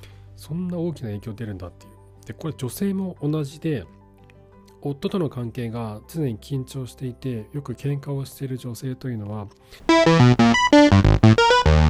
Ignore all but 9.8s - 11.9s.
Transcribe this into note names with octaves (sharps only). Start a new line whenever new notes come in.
E4
E3
B2
A#2
B5
D4
G2
G#1
A2
A#4
B4
D#2